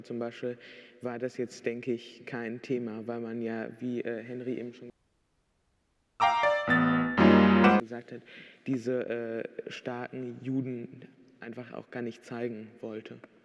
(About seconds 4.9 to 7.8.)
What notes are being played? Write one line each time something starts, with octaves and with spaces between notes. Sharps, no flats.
F5 G5 A#5 D6 E6
D5
A1 B3 A6
F#2 G3 A#3 C#4 D#4 F4
G#3 B4 C5 F#5 D6 E7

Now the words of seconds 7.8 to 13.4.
gesagt hat, diese starken Juden einfach auch gar nicht zeigen wollte.